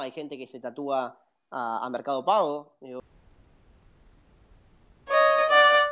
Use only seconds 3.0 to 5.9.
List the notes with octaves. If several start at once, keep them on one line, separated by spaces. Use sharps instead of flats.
C#5 D#5
D5 F#5